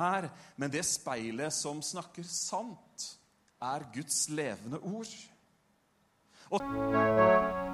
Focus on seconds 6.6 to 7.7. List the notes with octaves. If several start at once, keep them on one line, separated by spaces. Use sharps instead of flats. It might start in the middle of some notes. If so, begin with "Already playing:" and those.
Already playing: C#4
A2
A3 C#5
F#3 C#5
C#4